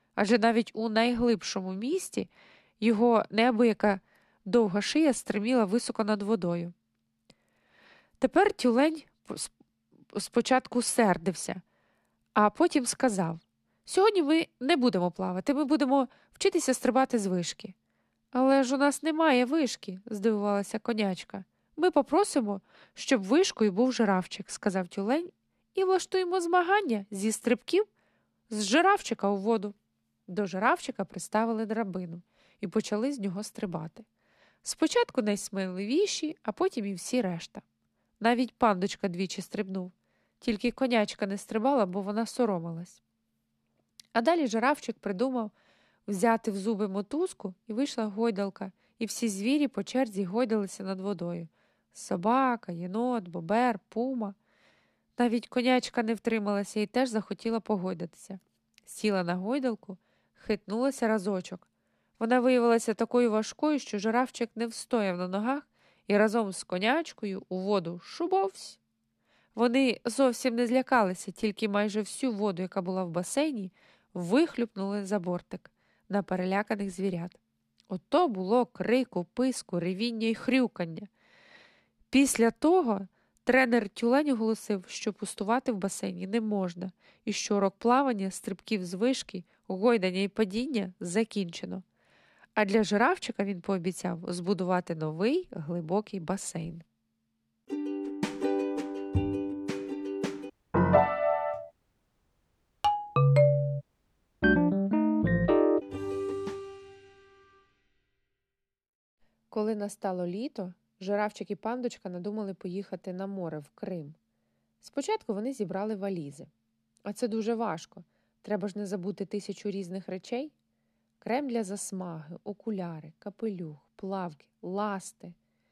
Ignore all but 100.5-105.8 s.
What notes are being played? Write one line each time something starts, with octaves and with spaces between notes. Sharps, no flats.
F#1 F3 B5
D5 E5 F#5 A5
G#5
C#3
D5
C2 G3 A3 D4 F#4 G6
F3 D4
G3
A3 D#4
A1 F3 C5 A#6
D#4 F4 G4 A4 D5 D#5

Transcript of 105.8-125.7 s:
Коли настало літо, жирафчик і пандочка надумали поїхати на море в Крим. Спочатку вони зібрали валізи. А це дуже важко. Треба ж не забути тисячу різних речей крем для засмаги, окуляри, капелюх, плавки, ласти.